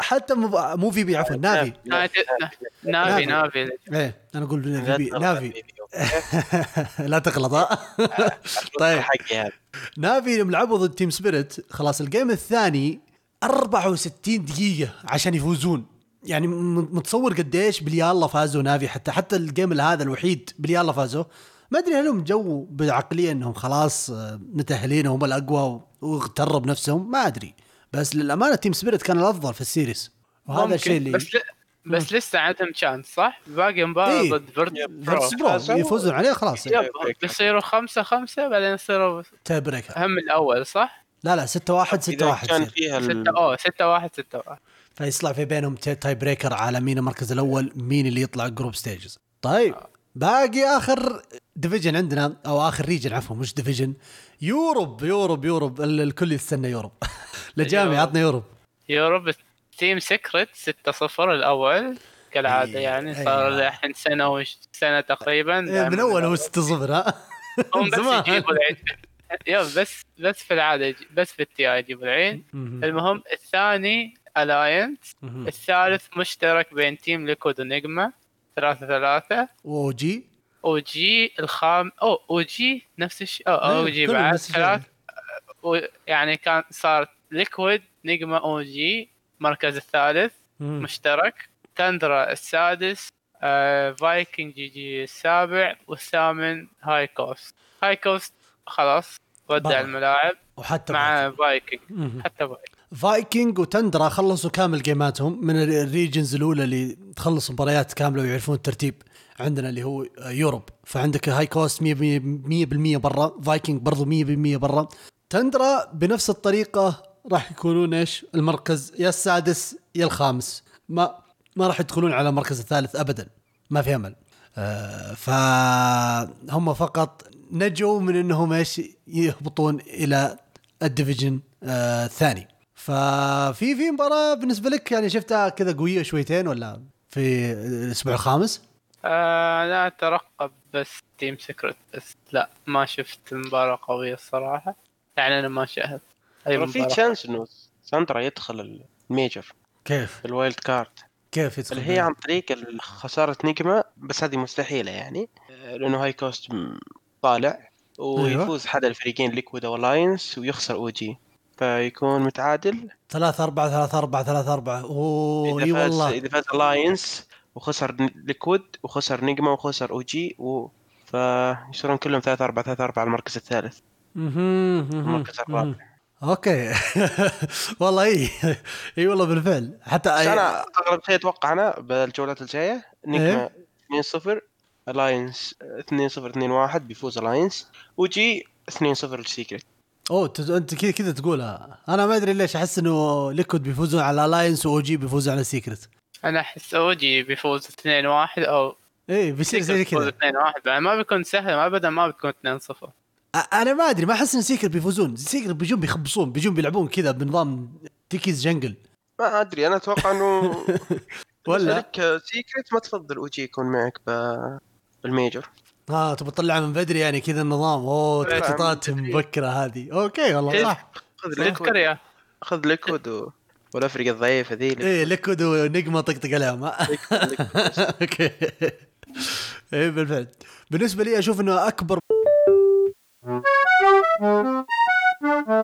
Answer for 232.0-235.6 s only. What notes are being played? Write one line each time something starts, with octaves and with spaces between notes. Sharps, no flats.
A4
D5
G4
B2
C#5
F#5
G4
E5
G#3
C4
A#5
F#5
D4
A3